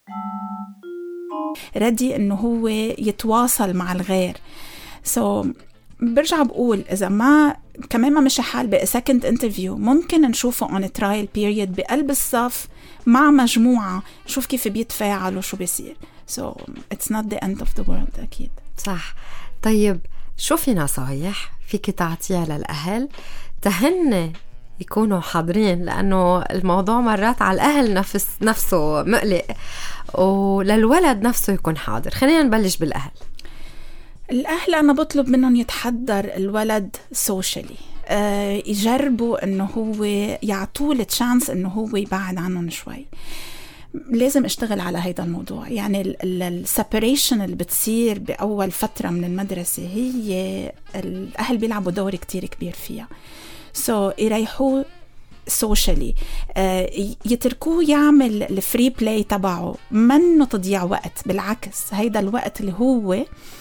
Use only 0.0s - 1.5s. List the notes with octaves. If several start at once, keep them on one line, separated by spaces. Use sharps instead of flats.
G3 G#3 F#5 A5 E6
F4
D4 D#4 D#5 G#5 B5 C6